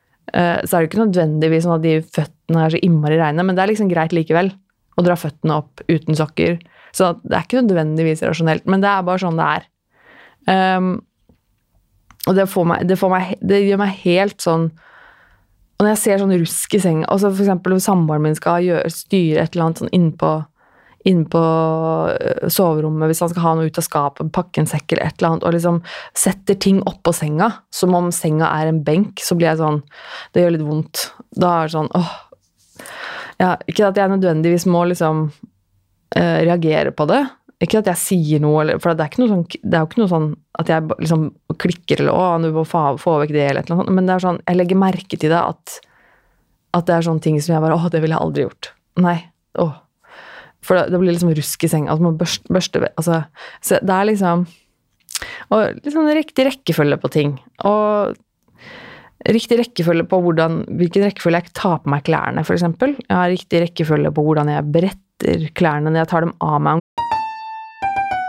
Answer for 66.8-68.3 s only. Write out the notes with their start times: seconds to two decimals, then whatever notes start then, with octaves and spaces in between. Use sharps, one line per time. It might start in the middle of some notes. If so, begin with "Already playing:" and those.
66.98 A#5
67.11 A5
67.82 G5
67.96 G5
68.11 F#5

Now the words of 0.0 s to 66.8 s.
eh, så er det ikke nødvendigvis sånn at de føttene er så innmari reine, men det er liksom greit likevel å dra føttene opp uten sokker. Så det er ikke nødvendigvis rasjonelt, men det er bare sånn det er. Um, og det, får meg, det, får meg, det gjør meg helt sånn og når jeg ser sånn rusk i senga altså For eksempel hvis samboeren min skal gjøre, styre et eller annet sånn innpå inn på øh, soverommet, hvis han skal ha noe ut av skapet, pakke en sekk eller et eller annet, og liksom setter ting oppå senga, som om senga er en benk, så blir jeg sånn Det gjør litt vondt. Da er det sånn åh ja, Ikke at jeg nødvendigvis må liksom øh, reagere på det. Ikke at jeg sier noe, for det er, noe sånn, det er jo ikke noe sånn at jeg liksom klikker eller 'å, du må få, få vekk det', eller annet sånt, men det er sånn, jeg legger merke til det at, at det er sånne ting som jeg bare 'å, det ville jeg aldri gjort'. Nei. Åh. For det, det blir liksom rusk i senga. Altså, man børste, børste altså, så det er liksom Og liksom riktig rekkefølge på ting. Og riktig rekkefølge på hvordan, hvilken rekkefølge jeg tar på meg klærne, f.eks. Jeg har riktig rekkefølge på hvordan jeg bretter klærne når jeg tar dem av meg